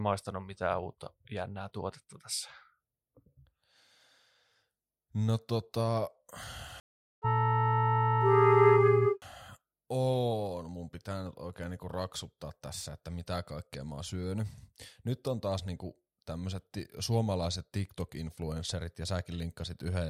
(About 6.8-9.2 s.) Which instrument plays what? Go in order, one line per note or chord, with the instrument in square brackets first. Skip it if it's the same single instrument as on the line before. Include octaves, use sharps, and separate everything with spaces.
[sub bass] A#2 [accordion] A4 A#5
[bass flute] G4 [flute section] G#4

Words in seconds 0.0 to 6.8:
maistanut mitään uutta jännää tuotetta tässä? No tota,